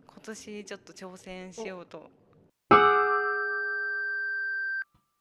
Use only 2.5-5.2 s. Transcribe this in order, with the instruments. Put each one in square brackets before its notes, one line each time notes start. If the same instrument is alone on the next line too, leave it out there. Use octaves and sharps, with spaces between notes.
[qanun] G#4 F#5 [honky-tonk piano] D6 E6 [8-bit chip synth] G6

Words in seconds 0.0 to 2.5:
今年ちょっと挑戦しようと